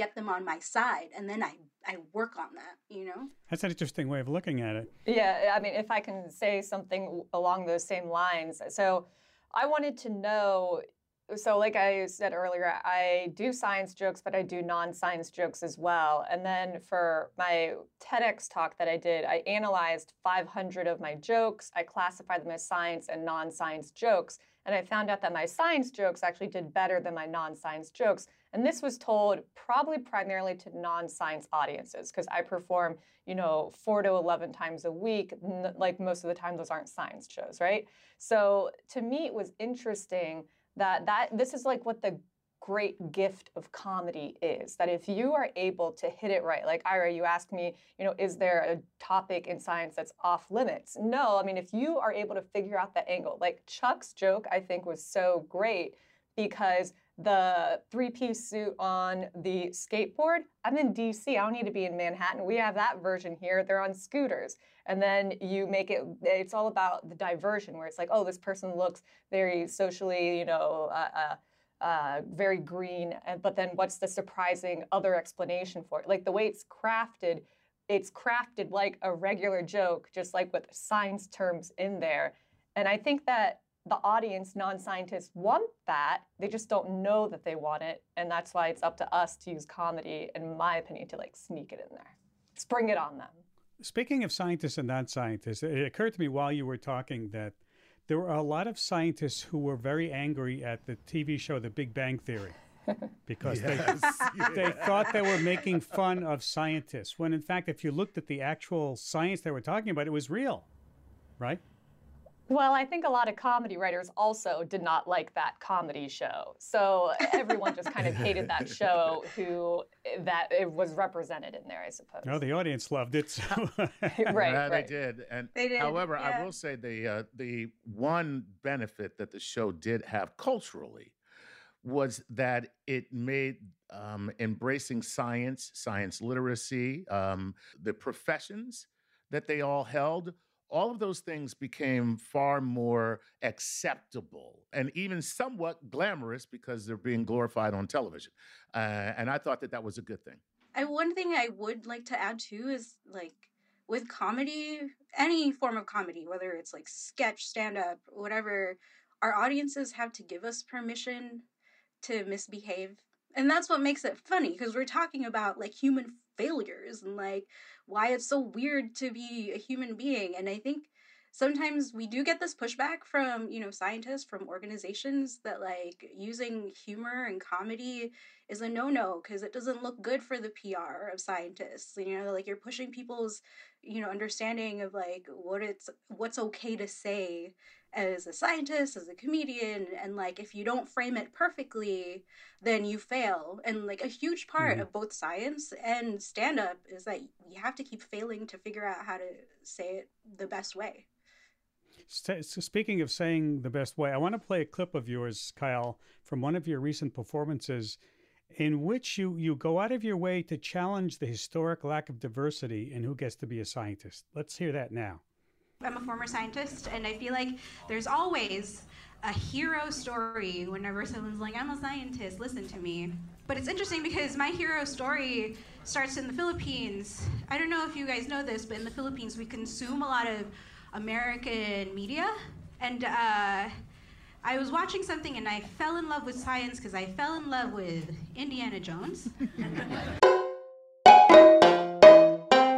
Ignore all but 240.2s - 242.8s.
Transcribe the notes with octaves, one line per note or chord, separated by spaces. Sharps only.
F#4 C5
F#5 G#5
E4 F#4 D#5
F3
E3 D#5
C4